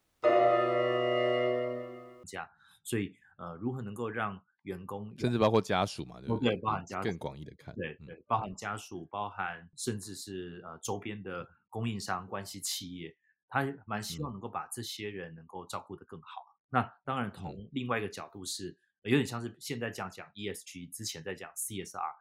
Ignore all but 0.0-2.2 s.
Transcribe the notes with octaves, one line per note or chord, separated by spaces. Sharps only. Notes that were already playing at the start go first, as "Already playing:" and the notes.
B2 F4 D5 D#6